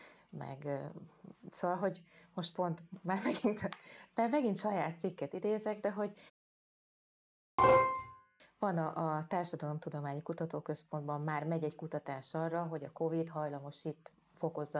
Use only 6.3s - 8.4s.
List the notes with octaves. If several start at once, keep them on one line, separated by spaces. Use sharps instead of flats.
C6
C5
C6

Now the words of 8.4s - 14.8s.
van a, a Társadalomtudományi Kutatóközpontban már megy egy kutatás arra, hogy a COVID hajlamosít, fokozza